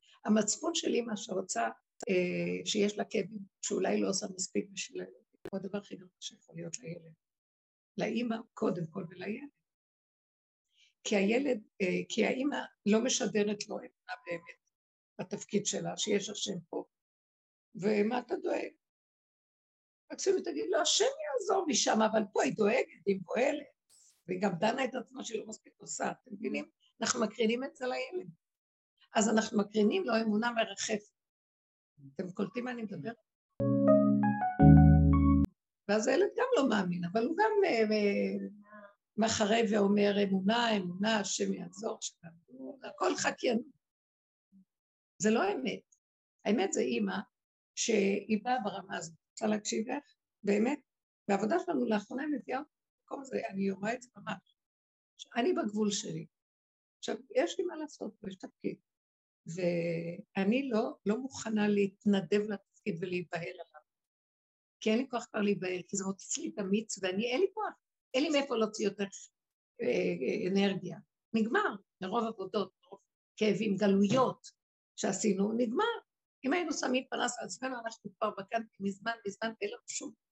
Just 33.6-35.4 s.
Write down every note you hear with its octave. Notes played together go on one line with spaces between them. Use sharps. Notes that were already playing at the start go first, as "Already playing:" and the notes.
Already playing: B2 G#3 C#4 C#5
D#5
G#5
F#5
D#2 D#3 G#3 C#4 F#5
F#5
C#6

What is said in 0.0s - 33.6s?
המצפון של אימא שרוצה, אה, שיש לה כאבים, שאולי לא עושה מספיק בשביל הילד, הוא הדבר הכי גרוע שיכול להיות לילד. לאימא קודם כל ולילד. כי הילד, אה, כי האימא לא משדרת לו אמונה באמת בתפקיד שלה, שיש השם פה. ומה אתה דואג? מקסימום תגיד לו, השם יעזור לי שם, אבל פה היא דואגת, היא פועלת. והיא גם דנה את עצמה שהיא לא מספיק עושה, אתם מבינים? אנחנו מקרינים את זה לילד. אז אנחנו מקרינים לו אמונה מרחפת. אתם קולטים מה אני מדברת?